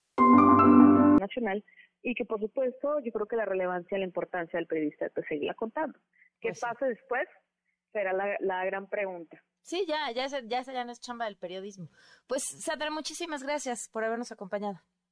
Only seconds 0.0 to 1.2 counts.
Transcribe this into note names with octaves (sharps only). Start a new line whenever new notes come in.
B3 C6
G2
D6
G2
E6
B3
G2
D4